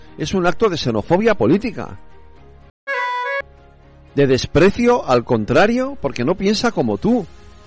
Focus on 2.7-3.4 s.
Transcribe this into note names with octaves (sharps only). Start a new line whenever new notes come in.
C#5
B4
C#5